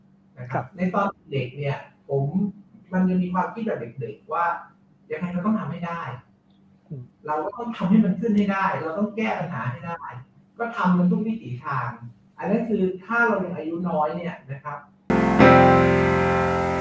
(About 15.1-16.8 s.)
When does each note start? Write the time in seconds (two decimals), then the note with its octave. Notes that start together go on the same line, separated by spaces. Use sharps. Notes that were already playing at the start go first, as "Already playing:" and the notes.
Already playing: C2 C3 F3 A3
15.39 F2 C3 G3 C4